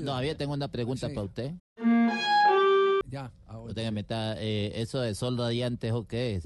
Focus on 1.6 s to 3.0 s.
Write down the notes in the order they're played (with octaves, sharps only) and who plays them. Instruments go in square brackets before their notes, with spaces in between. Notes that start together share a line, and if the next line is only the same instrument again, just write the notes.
[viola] A#3
G#5
G4